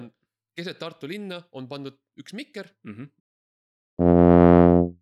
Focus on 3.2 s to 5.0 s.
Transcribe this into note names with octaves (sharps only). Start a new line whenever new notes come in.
F2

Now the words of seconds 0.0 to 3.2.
on keset Tartu linna on pandud üks mikker